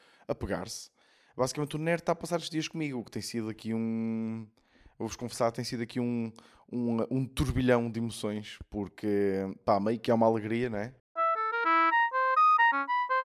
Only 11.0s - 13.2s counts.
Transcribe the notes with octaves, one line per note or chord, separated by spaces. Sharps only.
E5
A4
A#4
E4
A#5
C5
D#6
A#5
C#4
B5
C5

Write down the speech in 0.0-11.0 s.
a pegar-se. Basicamente o Nero está a passar os dias comigo, que tem sido aqui um... Vou-vos confessar, tem sido aqui um, um, um turbilhão de emoções, porque, pá, meio que é uma alegria, né?